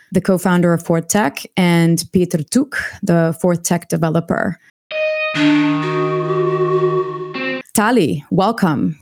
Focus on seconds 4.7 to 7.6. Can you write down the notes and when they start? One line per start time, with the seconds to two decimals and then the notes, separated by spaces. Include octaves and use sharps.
4.92 D#5
5.35 D#3 D4
5.82 F#4
7.35 C4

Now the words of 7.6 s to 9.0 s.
Tali, welcome.